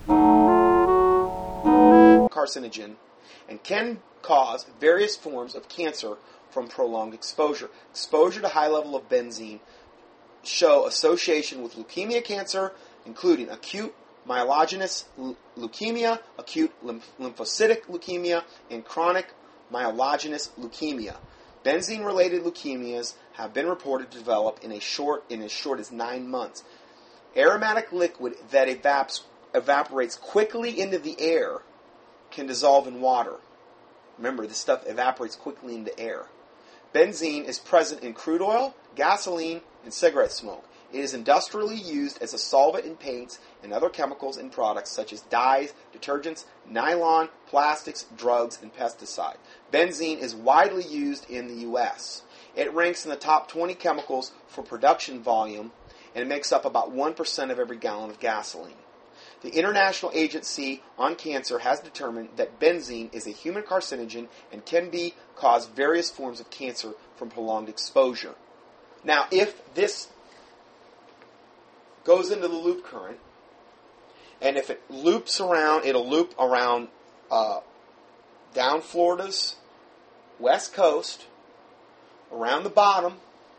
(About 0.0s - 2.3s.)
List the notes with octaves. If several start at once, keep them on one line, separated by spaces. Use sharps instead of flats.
A2 F#3 A3 D#4
F4
F#4
A2 F#3 B3 D#4
E4